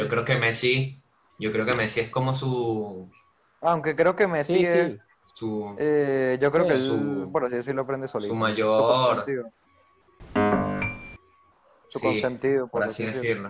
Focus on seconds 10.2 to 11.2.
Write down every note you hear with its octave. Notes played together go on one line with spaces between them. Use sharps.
G#2
G1
D7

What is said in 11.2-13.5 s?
Su sí, consentido, por así decirlo.